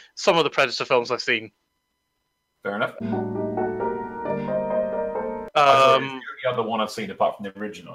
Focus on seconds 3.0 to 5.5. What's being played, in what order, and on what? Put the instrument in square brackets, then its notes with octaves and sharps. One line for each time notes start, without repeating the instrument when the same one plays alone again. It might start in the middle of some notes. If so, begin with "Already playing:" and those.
Already playing: [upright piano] A2 G3 A#3
D4 F#4
D#4 G4
F#4 A4
G4 A#4
D3 G3 A#3 A#4 D5
C5 D#5
C5 D#5
A#4 D5
A4 C5